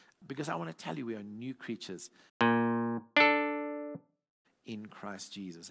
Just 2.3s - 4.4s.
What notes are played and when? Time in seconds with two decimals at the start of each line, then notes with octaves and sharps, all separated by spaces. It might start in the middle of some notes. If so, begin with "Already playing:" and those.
2.41 A#2
3.17 D4 A4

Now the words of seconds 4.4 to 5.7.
in Christ Jesus.